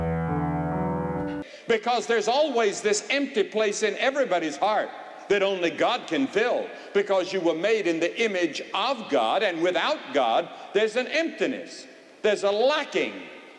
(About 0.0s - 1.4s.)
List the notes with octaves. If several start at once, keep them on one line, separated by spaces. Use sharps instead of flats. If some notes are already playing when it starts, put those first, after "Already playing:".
Already playing: E2
D3
F#3
D4